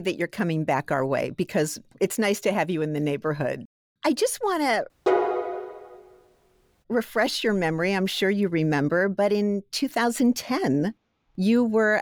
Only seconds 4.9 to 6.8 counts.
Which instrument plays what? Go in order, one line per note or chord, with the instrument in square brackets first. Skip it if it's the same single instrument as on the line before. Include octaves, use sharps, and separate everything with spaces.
[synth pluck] F#4 G#4 B4 D#5 F5 F#5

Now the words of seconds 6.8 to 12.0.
refresh your memory. I'm sure you remember, but in 2010, you were